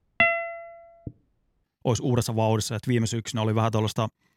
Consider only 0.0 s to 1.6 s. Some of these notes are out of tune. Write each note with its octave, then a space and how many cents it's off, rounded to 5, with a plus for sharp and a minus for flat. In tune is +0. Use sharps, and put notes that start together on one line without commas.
E5 +40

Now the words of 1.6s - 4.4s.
olisi uudessa vauhdissa. Että viime syksynä oli vähän tuollaista